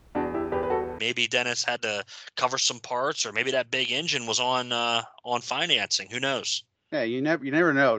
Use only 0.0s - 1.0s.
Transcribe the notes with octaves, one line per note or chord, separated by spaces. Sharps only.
E2 D4 F#4
E4 G4
E2 G4 B4
B4
F#4 A4